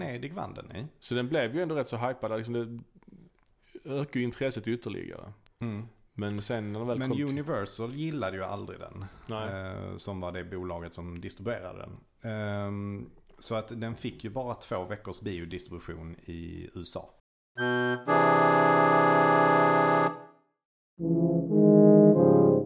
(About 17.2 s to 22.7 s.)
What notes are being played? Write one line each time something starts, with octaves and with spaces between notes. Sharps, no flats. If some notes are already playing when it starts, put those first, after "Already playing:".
B2 G6
C3 E3 D4 G#4
C#2 E3 F3
D#3 E3 G#3
G#2 C#3 F3 G3 G#4 C5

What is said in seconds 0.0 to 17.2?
Venedig vann den i. Så den blev ju ändå rätt så hypad. Liksom det ökade ju intresset ytterligare. Mm. Men sen när den väl Men kom till- Universal gillade ju aldrig den. Eh, som var det bolaget som distribuerade den. Ehm, så att den fick ju bara två veckors biodistribution i USA.